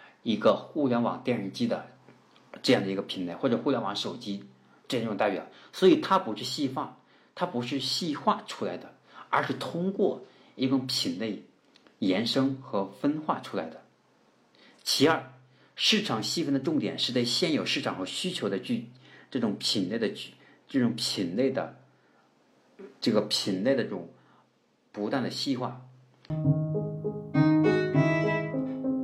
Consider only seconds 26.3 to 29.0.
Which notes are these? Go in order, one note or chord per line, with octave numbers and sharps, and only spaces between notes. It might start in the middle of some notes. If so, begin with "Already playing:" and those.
Already playing: D#3
D#3
G#3
G#3
D#3 D#4
G#3 F#4
D#3 E4
G#3
C4
C4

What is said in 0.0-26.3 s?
一个互联网电视机的这样的一个品类，或者互联网手机这种代表，所以它不是细化。它不是细化出来的，而是通过一种品类延伸和分化出来的。其二，市场细分的重点是对现有市场和需求的具这种品类的具这种品类的这个品类的这种不断的细化，